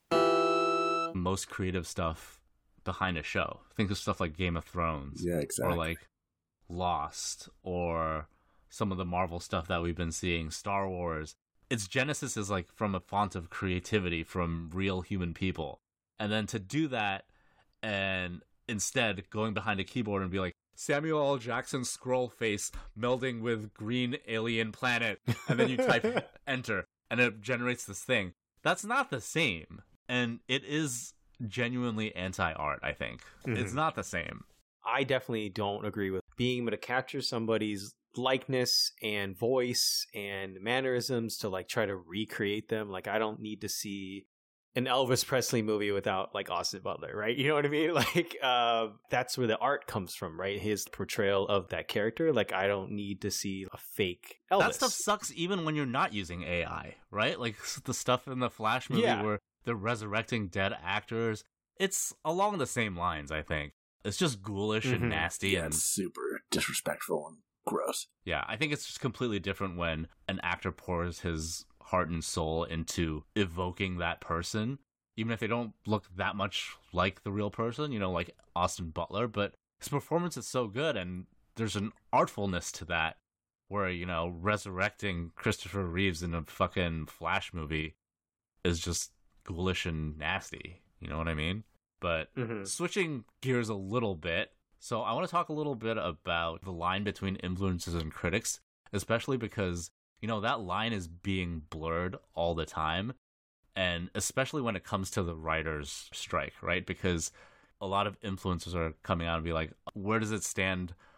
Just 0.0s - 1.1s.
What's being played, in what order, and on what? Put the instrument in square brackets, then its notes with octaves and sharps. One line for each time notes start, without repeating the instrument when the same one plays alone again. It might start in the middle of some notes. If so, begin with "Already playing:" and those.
[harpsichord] E3 [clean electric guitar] F4 G4 [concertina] E6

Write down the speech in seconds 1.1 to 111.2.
most creative stuff behind a show. Think of stuff like Game of Thrones. yeah, exactly. or like Lost or some of the Marvel stuff that we've been seeing, Star Wars. Its genesis is like from a font of creativity from real human people. And then to do that and instead going behind a keyboard and be like, Samuel L. Jackson scroll face melding with green alien planet. And then you type enter and it generates this thing. That's not the same. And it is genuinely anti art, I think. It's Mhm. not the same. I definitely don't agree with being able to capture somebody's likeness and voice and mannerisms to like try to recreate them. Like I don't need to see an Elvis Presley movie without like Austin Butler, right? You know what I mean? Like uh, that's where the art comes from, right? His portrayal of that character. Like I don't need to see a fake Elvis. That stuff sucks even when you're not using AI, right? Like the stuff in the Flash movie Yeah. where they're resurrecting dead actors. It's along the same lines, I think. It's just ghoulish Mhm. and nasty yeah, and it's super disrespectful and gross. yeah, I think it's just completely different when an actor pours his heart and soul into evoking that person, even if they don't look that much like the real person, you know, like Austin Butler, but his performance is so good and there's an artfulness to that where, you know, resurrecting Christopher Reeves in a fucking Flash movie is just ghoulish and nasty. You know what I mean? But Mhm. switching gears a little bit, so I want to talk a little bit about the line between influencers and critics, especially because, you know, that line is being blurred all the time. And especially when it comes to the writers' strike, right? Because a lot of influencers are coming out and be like, where does it stand